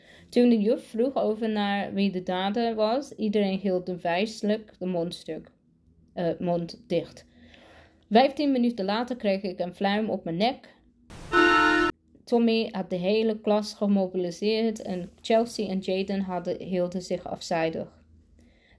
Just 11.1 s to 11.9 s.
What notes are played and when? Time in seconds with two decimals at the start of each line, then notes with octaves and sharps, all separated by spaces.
11.33 D#4 F4 A4 A#5 F6 F#6